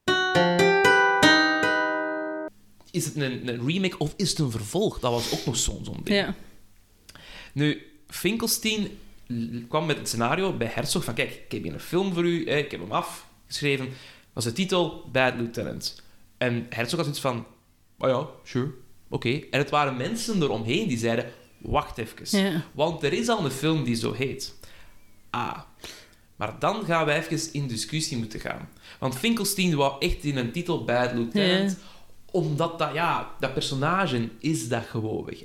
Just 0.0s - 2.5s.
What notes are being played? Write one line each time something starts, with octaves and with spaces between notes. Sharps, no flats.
F#4
F3
G4
B4
D#4
B4